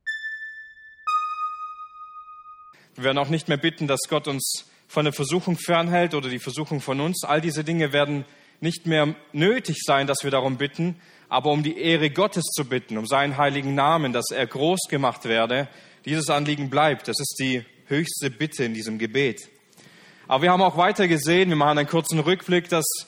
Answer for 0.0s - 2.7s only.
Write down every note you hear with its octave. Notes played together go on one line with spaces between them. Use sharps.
A6
D#6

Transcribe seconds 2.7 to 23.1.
Wir werden auch nicht mehr bitten, dass Gott uns von der Versuchung fernhält oder die Versuchung von uns. All diese Dinge werden nicht mehr nötig sein, dass wir darum bitten, aber um die Ehre Gottes zu bitten, um seinen heiligen Namen, dass er groß gemacht werde. Dieses Anliegen bleibt. Das ist die höchste Bitte in diesem Gebet. Aber wir haben auch weiter gesehen, wir machen einen kurzen Rückblick, dass